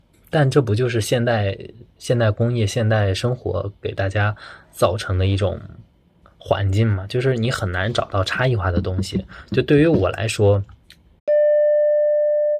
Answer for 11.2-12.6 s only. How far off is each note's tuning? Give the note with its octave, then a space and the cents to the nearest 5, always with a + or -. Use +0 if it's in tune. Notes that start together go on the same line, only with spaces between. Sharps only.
D5 +25